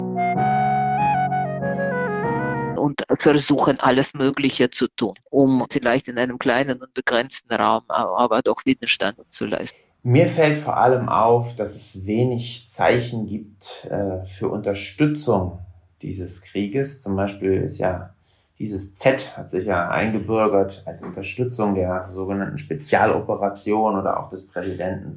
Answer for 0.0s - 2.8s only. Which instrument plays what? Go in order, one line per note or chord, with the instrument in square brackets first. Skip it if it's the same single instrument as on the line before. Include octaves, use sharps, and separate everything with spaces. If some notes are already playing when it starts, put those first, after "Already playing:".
Already playing: [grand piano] B1 B2 F#3
[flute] F5
[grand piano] C#2 C#3 G#3 [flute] F#5
[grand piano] F#1 F#2 C#3 [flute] G#5
[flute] F#5
F#5
D#5
[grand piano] F#2 C#3 G#3 B3 [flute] C#5
[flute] C#5
B4
G#4
[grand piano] C#2 B2 A#3 D#4 [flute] A#4
[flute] B4
A#4